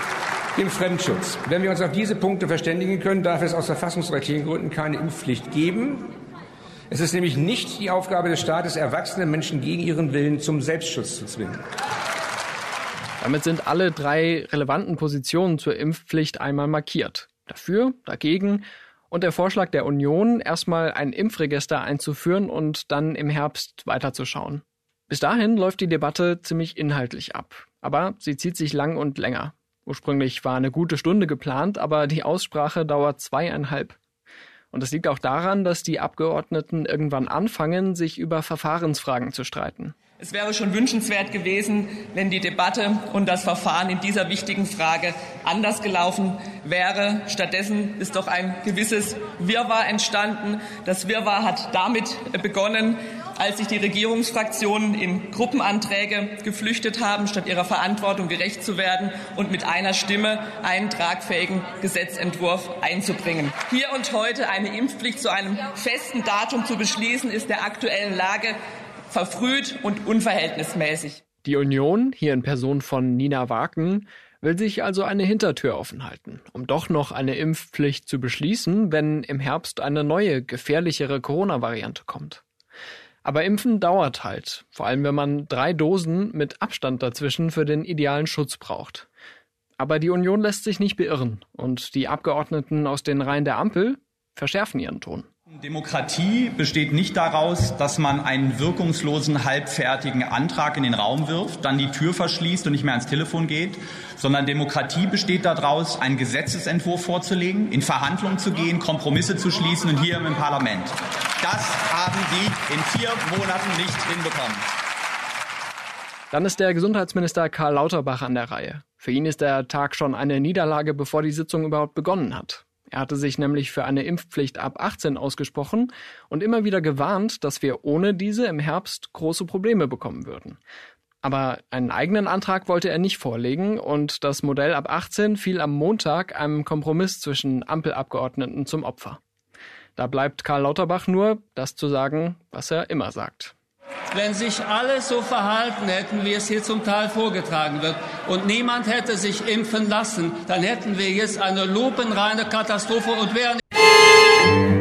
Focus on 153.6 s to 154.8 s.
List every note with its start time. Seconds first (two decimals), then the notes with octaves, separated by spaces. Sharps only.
153.74 G#4 A4 A5 C6
154.43 G2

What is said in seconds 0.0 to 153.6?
dem Fremdschutz. Wenn wir uns auf diese Punkte verständigen können, darf es aus verfassungsrechtlichen Gründen keine Impfpflicht geben. Es ist nämlich nicht die Aufgabe des Staates, erwachsene Menschen gegen ihren Willen zum Selbstschutz zu zwingen. Damit sind alle drei relevanten Positionen zur Impfpflicht einmal markiert. Dafür, dagegen und der Vorschlag der Union, erstmal ein Impfregister einzuführen und dann im Herbst weiterzuschauen. Bis dahin läuft die Debatte ziemlich inhaltlich ab, aber sie zieht sich lang und länger. Ursprünglich war eine gute Stunde geplant, aber die Aussprache dauert zweieinhalb. Und das liegt auch daran, dass die Abgeordneten irgendwann anfangen, sich über Verfahrensfragen zu streiten. Es wäre schon wünschenswert gewesen, wenn die Debatte und das Verfahren in dieser wichtigen Frage anders gelaufen wäre. Stattdessen ist doch ein gewisses Wirrwarr entstanden. Das Wirrwarr hat damit begonnen, als sich die Regierungsfraktionen in Gruppenanträge geflüchtet haben, statt ihrer Verantwortung gerecht zu werden und mit einer Stimme einen tragfähigen Gesetzentwurf einzubringen. Hier und heute eine Impfpflicht zu einem festen Datum zu beschließen, ist der aktuellen Lage verfrüht und unverhältnismäßig. Die Union, hier in Person von Nina Waken, will sich also eine Hintertür offen halten, um doch noch eine Impfpflicht zu beschließen, wenn im Herbst eine neue, gefährlichere Corona-Variante kommt. Aber Impfen dauert halt, vor allem wenn man drei Dosen mit Abstand dazwischen für den idealen Schutz braucht. Aber die Union lässt sich nicht beirren und die Abgeordneten aus den Reihen der Ampel verschärfen ihren Ton. Demokratie besteht nicht daraus, dass man einen wirkungslosen, halbfertigen Antrag in den Raum wirft, dann die Tür verschließt und nicht mehr ans Telefon geht, sondern Demokratie besteht daraus, einen Gesetzesentwurf vorzulegen, in Verhandlungen zu gehen, Kompromisse zu schließen und hier im Parlament. Das haben Sie in vier Monaten nicht hinbekommen. Dann ist der Gesundheitsminister Karl Lauterbach an der Reihe. Für ihn ist der Tag schon eine Niederlage, bevor die Sitzung überhaupt begonnen hat. Er hatte sich nämlich für eine Impfpflicht ab 18 ausgesprochen und immer wieder gewarnt, dass wir ohne diese im Herbst große Probleme bekommen würden. Aber einen eigenen Antrag wollte er nicht vorlegen und das Modell ab 18 fiel am Montag einem Kompromiss zwischen Ampelabgeordneten zum Opfer. Da bleibt Karl Lauterbach nur, das zu sagen, was er immer sagt. Wenn sich alle so verhalten hätten, wie es hier zum Teil vorgetragen wird, und niemand hätte sich impfen lassen, dann hätten wir jetzt eine lupenreine Katastrophe und wären